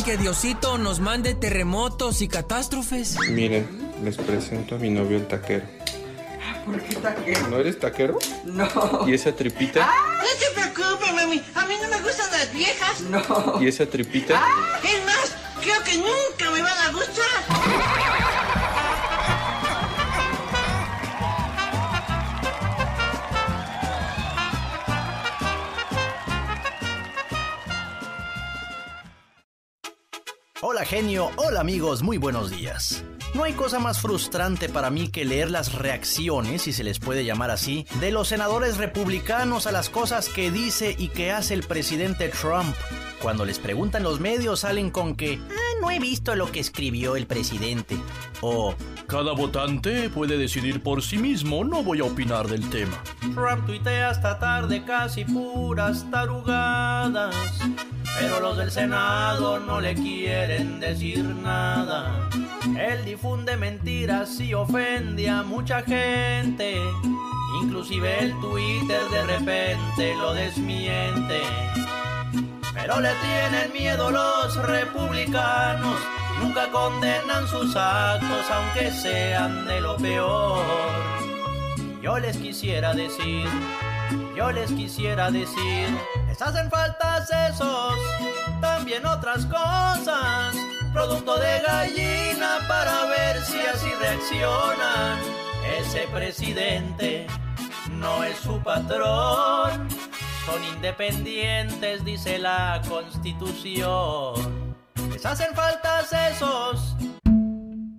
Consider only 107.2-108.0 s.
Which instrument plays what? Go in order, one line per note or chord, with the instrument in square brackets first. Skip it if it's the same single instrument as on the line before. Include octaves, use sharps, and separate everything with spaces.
[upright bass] A3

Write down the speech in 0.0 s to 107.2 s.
que Diosito nos mande terremotos y catástrofes. Miren, les presento a mi novio el taquero. ¿Por qué taquero? ¿No eres taquero? No. ¿Y esa tripita? No te preocupes, mami. A mí no me gustan las viejas. No. ¿Y esa tripita? Es más, creo que nunca me van a gustar. Hola genio, hola amigos, muy buenos días. No hay cosa más frustrante para mí que leer las reacciones, si se les puede llamar así, de los senadores republicanos a las cosas que dice y que hace el presidente Trump. Cuando les preguntan los medios salen con que, ah, no he visto lo que escribió el presidente. O, Cada votante puede decidir por sí mismo, no voy a opinar del tema. Trump tuitea hasta tarde casi puras tarugadas. Pero los del Senado no le quieren decir nada. Él difunde mentiras y ofende a mucha gente. Inclusive el Twitter de repente lo desmiente. Pero le tienen miedo los republicanos. Nunca condenan sus actos aunque sean de lo peor. Yo les quisiera decir, yo les quisiera decir, les hacen falta sesos, también otras cosas, producto de gallina para ver si así reaccionan. Ese presidente no es su patrón, son independientes, dice la constitución. Les hacen falta sesos,